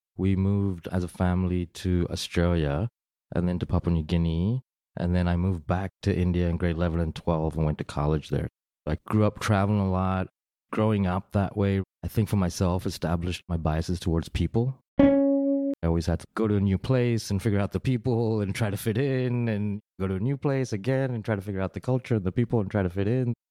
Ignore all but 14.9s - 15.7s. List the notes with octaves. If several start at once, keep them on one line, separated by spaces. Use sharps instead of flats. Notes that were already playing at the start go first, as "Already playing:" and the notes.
C#4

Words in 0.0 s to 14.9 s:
we moved as a family to Australia and then to Papua New Guinea. And then I moved back to India in grade 11 and 12 and went to college there. I grew up traveling a lot. Growing up that way, I think for myself, established my biases towards people.